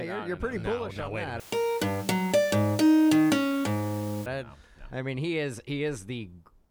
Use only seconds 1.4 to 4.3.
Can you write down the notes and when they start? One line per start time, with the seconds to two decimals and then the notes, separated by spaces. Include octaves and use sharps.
1.52 A#4
1.81 G2
2.09 F#3
2.33 D5
2.52 G#2
2.79 D#4
3.11 D#3
3.32 C#4
3.65 G#2